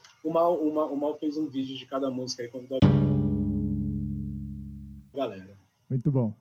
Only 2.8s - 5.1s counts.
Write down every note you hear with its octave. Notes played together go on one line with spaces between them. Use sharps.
C#2 G2 C#3 G3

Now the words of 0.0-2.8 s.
o Mal, o Mal, o Mal fez um vídeo de cada música e convidou a